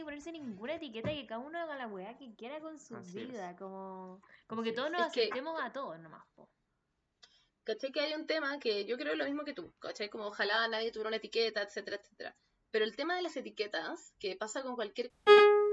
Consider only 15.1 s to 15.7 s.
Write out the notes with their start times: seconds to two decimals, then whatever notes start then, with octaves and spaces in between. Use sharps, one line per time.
15.27 G#4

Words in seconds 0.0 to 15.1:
ponerse ninguna etiqueta y que cada uno haga la weá que quiera con su Así es. vida, como, como que todos es. nos Es que- aceptemos a todos nomás, po. ¿Cachai? Que hay un tema que yo creo lo mismo que tú, ¿cachai? Como ojalá nadie tuviera una etiqueta, etcétera, etcétera. Pero el tema de las etiquetas, que pasa con cualquier